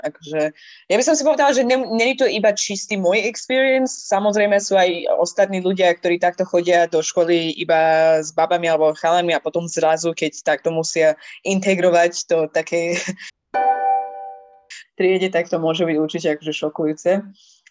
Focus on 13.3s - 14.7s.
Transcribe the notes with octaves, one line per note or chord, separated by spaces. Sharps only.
B4 D5 G5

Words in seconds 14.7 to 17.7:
triede, tak to môže byť určite akože šokujúce.